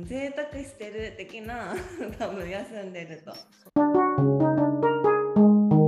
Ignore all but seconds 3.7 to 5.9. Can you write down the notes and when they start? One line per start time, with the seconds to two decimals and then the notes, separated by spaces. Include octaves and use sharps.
3.76 D4
3.95 F#4
4.18 C#3
4.40 D#4
4.58 D4
4.83 A#4
5.04 G#4
5.36 G#3
5.71 D#3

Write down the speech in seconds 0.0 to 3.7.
贅沢してる的な多分休んでると。